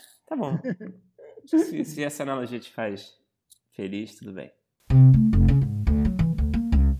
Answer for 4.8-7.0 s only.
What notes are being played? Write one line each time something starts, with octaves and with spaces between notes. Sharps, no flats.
C3
A3
F1
C#3
G#2
D2
F#3
E3
D2
A#3
C#2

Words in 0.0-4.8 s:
tá bom. se, se essa analogia te faz feliz, tudo bem.